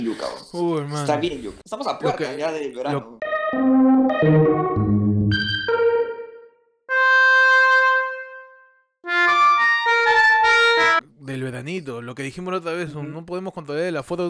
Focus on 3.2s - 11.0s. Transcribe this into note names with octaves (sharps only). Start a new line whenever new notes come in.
D#5
C4
D#5
D#3
F#4
G#2
G6
A#4
C5
F4
D6
A#5
A#4
A5
A#4
E4